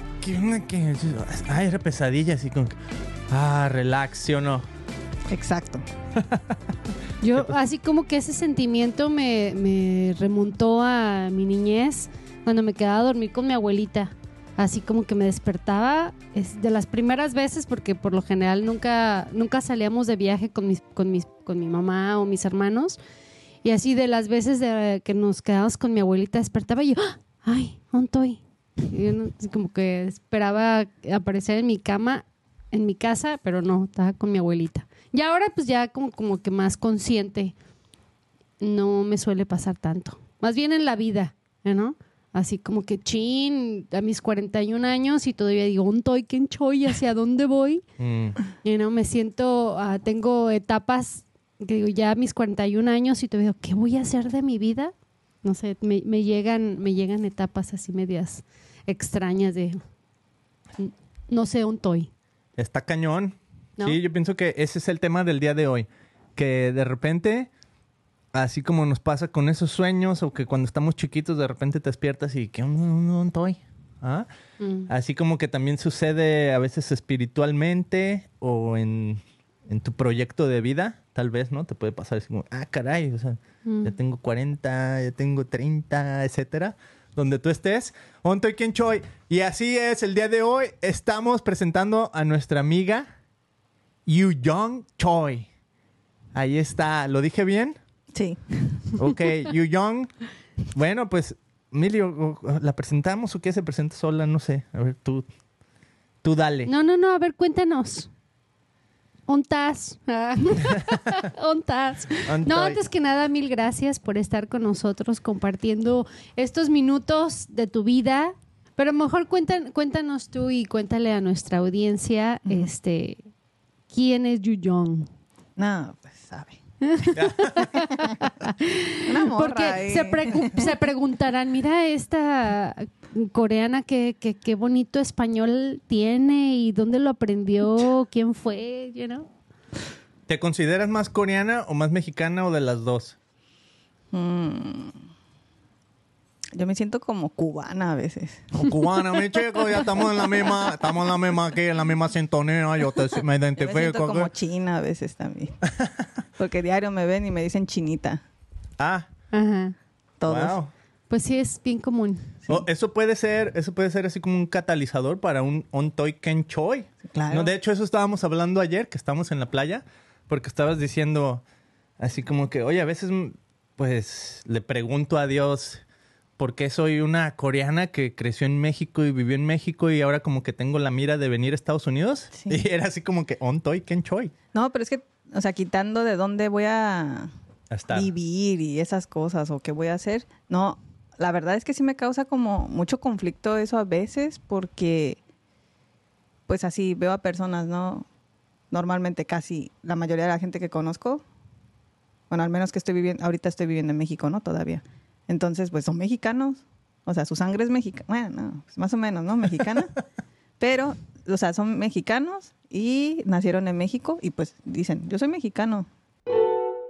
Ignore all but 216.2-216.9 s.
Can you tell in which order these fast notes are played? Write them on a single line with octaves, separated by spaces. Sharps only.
B4 F#4 A4 F#5